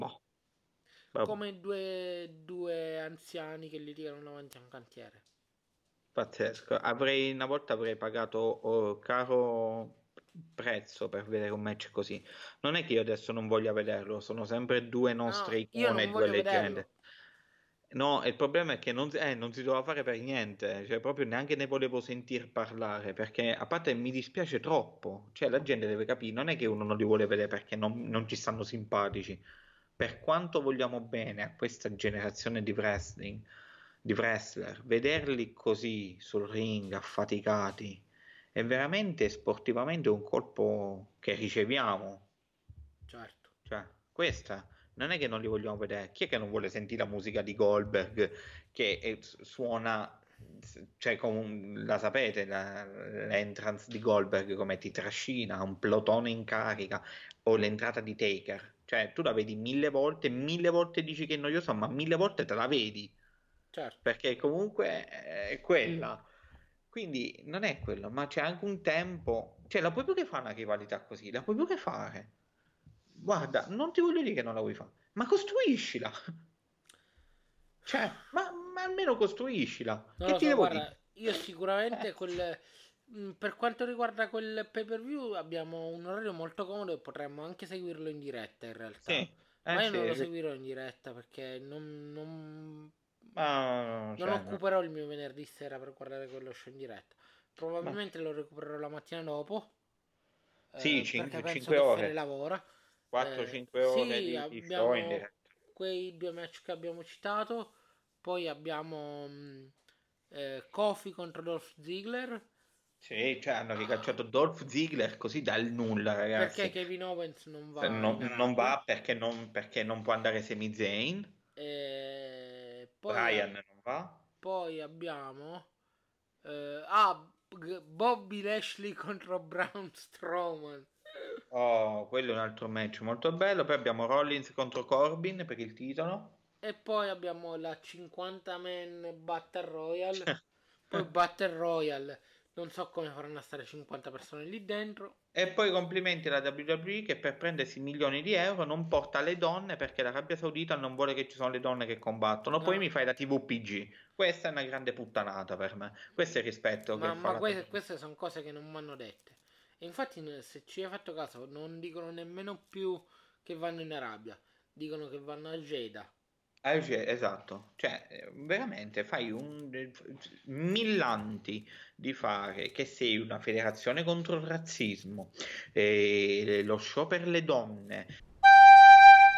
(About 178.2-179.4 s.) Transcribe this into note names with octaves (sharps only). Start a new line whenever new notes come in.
G5